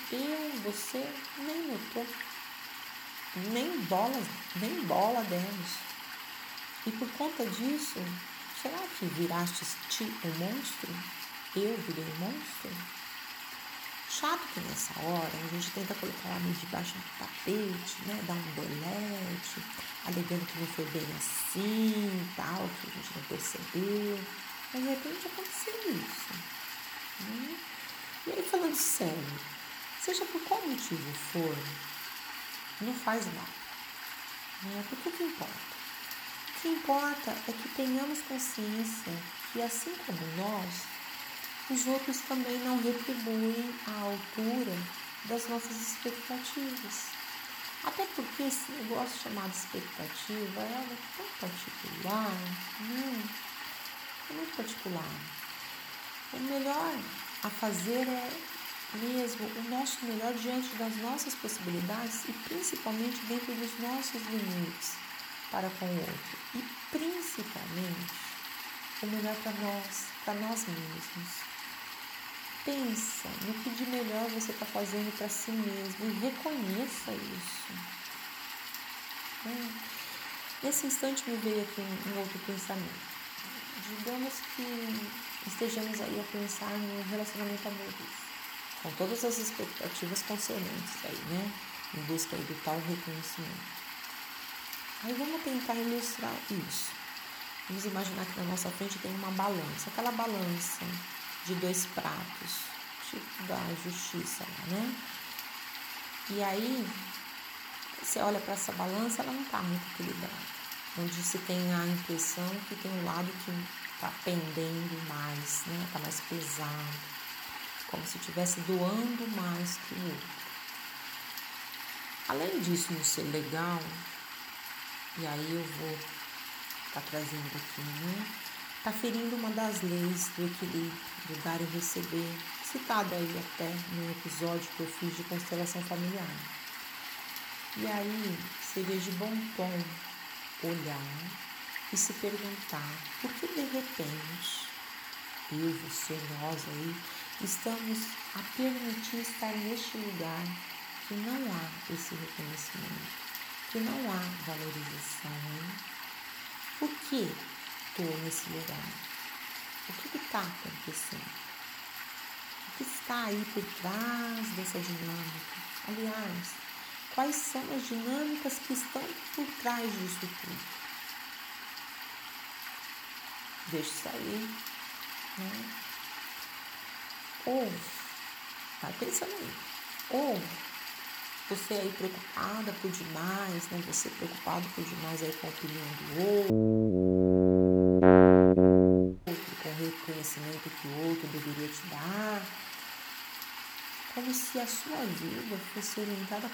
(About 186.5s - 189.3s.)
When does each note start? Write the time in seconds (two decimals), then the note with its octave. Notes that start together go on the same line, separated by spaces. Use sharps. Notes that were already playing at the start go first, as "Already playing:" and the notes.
Already playing: A2
186.90 F#2
188.01 F#2
188.56 F#2